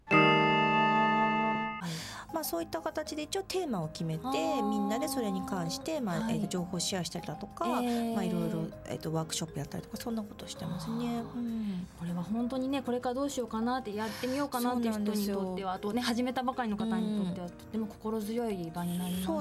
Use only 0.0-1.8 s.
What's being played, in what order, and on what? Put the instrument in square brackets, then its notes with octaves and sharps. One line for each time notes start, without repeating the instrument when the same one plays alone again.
[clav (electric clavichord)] D#3 G3 [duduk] A3 [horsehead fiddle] A5 [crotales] D#6 C7 E7